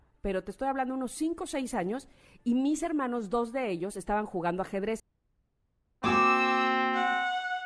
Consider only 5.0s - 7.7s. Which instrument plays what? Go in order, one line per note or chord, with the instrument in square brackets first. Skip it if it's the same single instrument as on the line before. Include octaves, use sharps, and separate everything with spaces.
[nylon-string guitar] A#3 F#4 G5 [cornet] C4 [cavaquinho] G#5 D6 [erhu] E6
[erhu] F#5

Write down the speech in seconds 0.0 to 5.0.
pero te estoy hablando unos 5 o 6 años, y mis hermanos, dos de ellos, estaban jugando ajedrez.